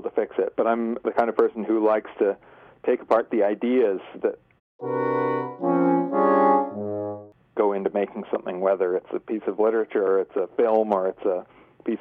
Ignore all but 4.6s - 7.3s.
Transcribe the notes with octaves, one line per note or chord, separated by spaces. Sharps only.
C3 D4 F#4 A#4 B4
F3 A#3 C4 C#4
G3 C#4 D4 F4 F#4 G#4
G#2